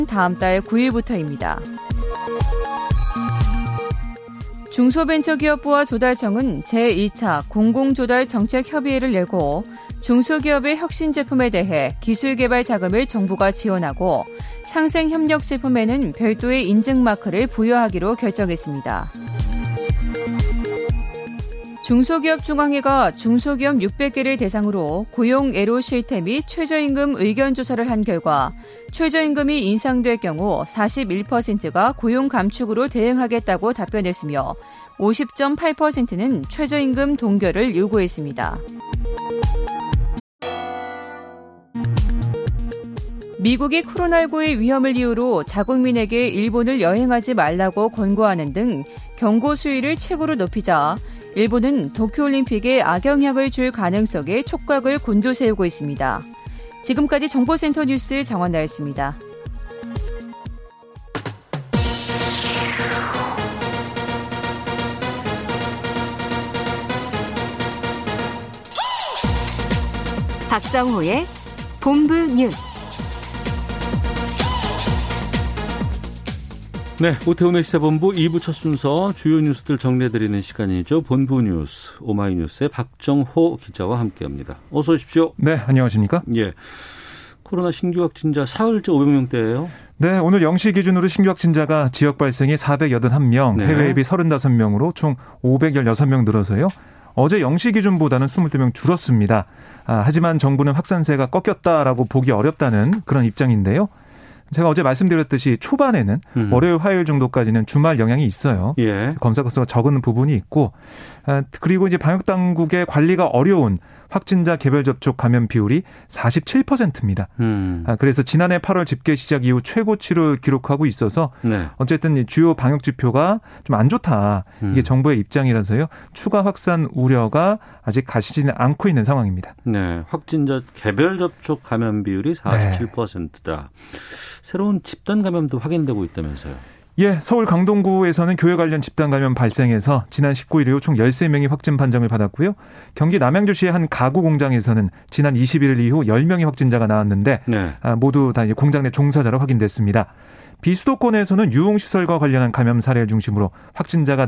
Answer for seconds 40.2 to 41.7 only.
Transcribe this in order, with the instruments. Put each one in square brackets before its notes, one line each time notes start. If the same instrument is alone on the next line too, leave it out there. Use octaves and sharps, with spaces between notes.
[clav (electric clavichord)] F2 [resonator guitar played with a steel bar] B3 [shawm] D4 [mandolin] E5